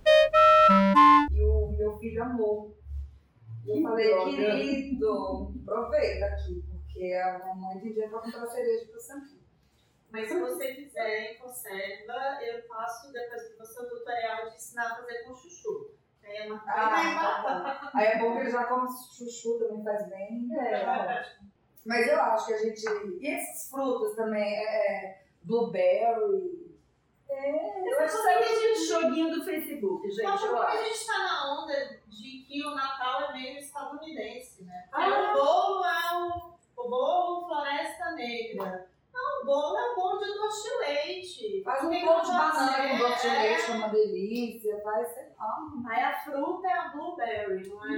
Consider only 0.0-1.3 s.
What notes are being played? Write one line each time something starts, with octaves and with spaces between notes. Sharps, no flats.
C#5 D#5
D#5 E6
G3
D4 C6